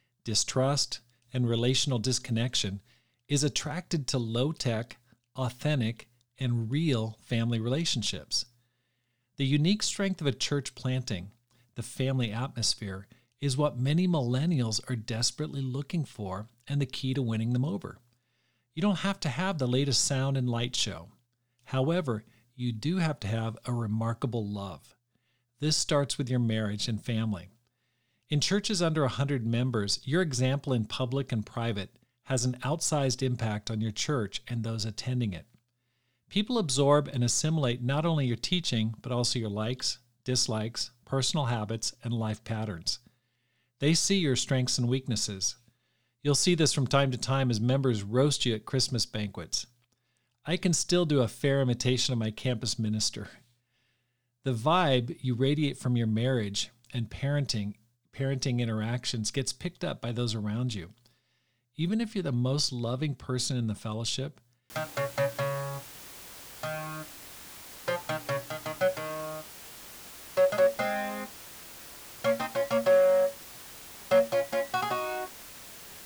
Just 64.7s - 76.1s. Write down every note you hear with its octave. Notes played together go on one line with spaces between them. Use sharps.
D#3
C#3
C#3
C#3
D#3
F3
D#3
C#3
D#3
D#3
F#3
D#3
F#3
G#3
F#3 A#3
G#3 C4
A#3 C#4
C4 D#4
C#4 F4
A#3 C#4
F#3 A#3
F#3 A#3
C#4 F4
C#4 F4
F#4
G#4
D#4 F#4